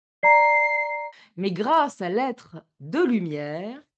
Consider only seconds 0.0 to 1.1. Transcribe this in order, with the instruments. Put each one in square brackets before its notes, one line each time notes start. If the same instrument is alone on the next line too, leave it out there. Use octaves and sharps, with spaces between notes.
[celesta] D5 A#5 [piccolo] C7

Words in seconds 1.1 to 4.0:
mais grâce à l'être de lumière,